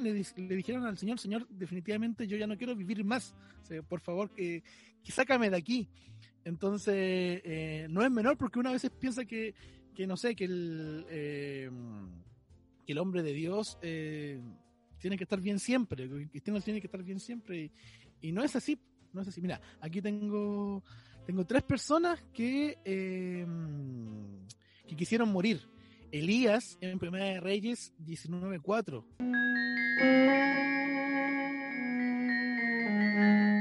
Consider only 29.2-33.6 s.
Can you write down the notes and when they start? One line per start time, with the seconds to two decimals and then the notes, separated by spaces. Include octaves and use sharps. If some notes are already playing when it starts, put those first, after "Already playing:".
Already playing: B3
29.34 G#6
29.55 A#6
29.77 C7
29.98 C4 C#7
30.27 C#4
30.34 D7
30.42 C#7
30.56 C#4
30.85 D7
31.28 C#7
31.71 B3 C#7
31.99 B6
32.29 A#6
32.58 A#3 C7
32.80 C7
32.86 G#3
33.01 B6
33.15 G#3
33.22 A6